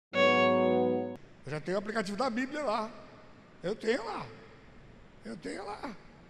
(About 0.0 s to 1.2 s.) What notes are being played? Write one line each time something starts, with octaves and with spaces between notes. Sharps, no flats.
G#2 F#3 B3 C#5